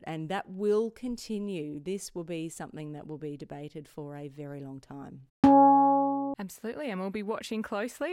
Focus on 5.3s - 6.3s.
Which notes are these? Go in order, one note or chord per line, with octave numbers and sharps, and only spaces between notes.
C#4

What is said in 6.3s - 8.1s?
Absolutely and we'll be watching closely.